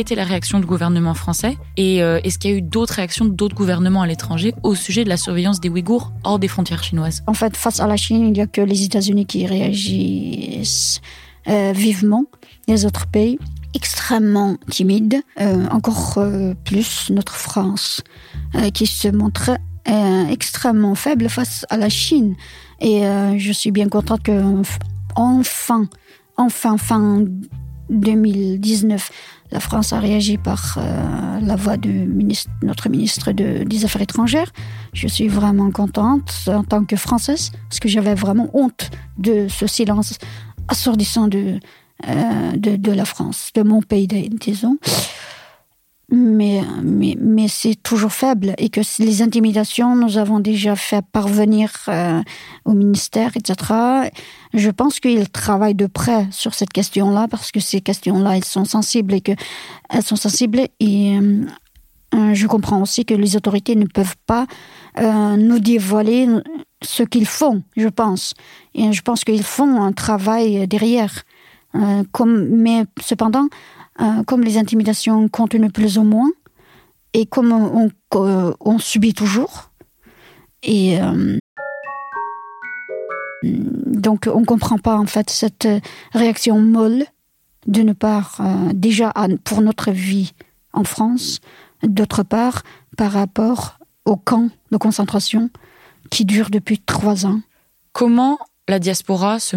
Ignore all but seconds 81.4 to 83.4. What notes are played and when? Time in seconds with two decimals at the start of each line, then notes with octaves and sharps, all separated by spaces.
81.57 C#5 D5 G#5 F6 A6
81.84 G#5 C#6 A#6 E7
82.12 G#4 A#5 C6 C#6 G6
82.62 F#6 B6 C#7
82.89 G4 A4 C5 D#5
83.09 C#5 D6 E6 F#6 G#6 C#7